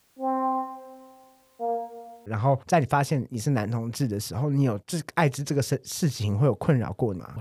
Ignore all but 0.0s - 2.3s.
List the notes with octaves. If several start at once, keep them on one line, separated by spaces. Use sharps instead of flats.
C4
A#3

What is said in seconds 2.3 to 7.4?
然后在你发现你是男同志的时候，你有这艾滋这个事事情会有困扰过你吗我？